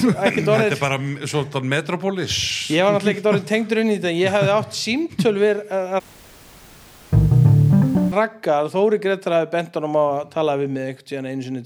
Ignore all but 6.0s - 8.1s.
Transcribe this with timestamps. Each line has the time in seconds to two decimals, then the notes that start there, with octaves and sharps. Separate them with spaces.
7.13 A#1 A2 D#3
7.31 B2 D#3
7.45 A2 D3
7.70 D3 G3
7.83 C4
7.95 F#3 D4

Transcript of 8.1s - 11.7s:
Ragga Þórir Gretar hafi bent honum á að tala við mig einhvern tíðan einu sinni